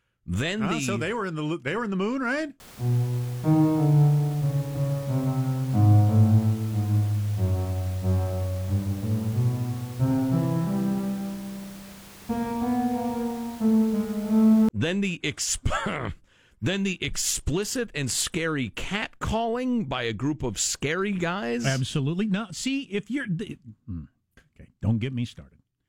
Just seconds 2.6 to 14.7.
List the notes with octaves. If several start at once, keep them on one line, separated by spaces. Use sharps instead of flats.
B2
D#3
D3
C#3
C#3
C3
G#2
A2
G#2
F#2
F#2
G2
A2
B2
C3
E3
G3
A#3
B3
A#3
A3
G#3
A3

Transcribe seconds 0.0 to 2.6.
Then Ah, the so they were in the they were in the moon, right?